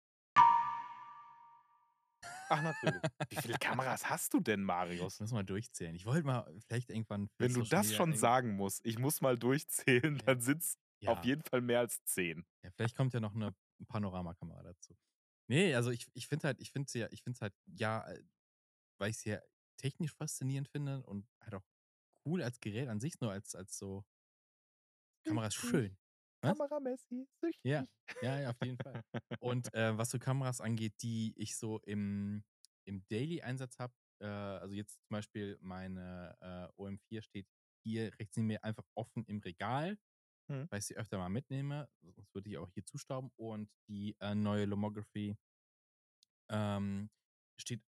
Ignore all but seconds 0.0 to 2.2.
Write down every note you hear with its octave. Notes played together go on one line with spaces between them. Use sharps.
A#5 B5 D6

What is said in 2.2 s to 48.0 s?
Ach, natürlich. Wie viele Kameras hast du denn, Ich Marius? muss mal durchzählen. Ich wollte mal vielleicht irgendwann Wenn du das schon sagen musst: „Ich muss mal durchzählen“, Ja. dann sind's auf Ja. jeden Fall mehr als 10. Ja, vielleicht kommt ja noch 'ne Panoramakamera dazu. Ne, also, ich ich finde halt ich finde ja ich finde es halt, ja, äh, weil ich's ja technisch faszinierend finde und halt auch cool als Gerät an sich, nur als als so Kamera ist Süchtig. schön. Was? Kamera-Messi, Ja. süchtig. Ja, ja, auf jeden Fall. Und, äh, was so Kameras angeht, die ich so im im Daily-Einsatz habe, äh, also, jetzt zum Beispiel meine, äh, OM4 steht hier rechts neben mir einfach offen im Regal, Mhm. weil ich sie öfter mal mitnehme, sonst würde die auch hier zustauben. Und die, äh, neue Lomography ähm, steht